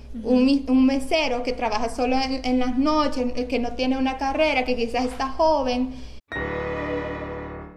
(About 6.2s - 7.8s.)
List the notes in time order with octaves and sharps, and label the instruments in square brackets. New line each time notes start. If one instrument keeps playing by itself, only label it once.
[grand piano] D1 A#6 [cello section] D4 B4 D#5